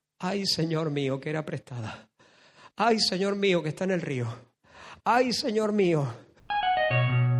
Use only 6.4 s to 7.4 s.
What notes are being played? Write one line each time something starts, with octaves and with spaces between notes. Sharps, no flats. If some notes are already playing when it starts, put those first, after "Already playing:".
G#5
F#5
D#5
B2 C#5
B2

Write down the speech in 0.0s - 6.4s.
ay Señor mío, que era prestada Ay, Señor mío, que está en el río. Ay, Señor mío,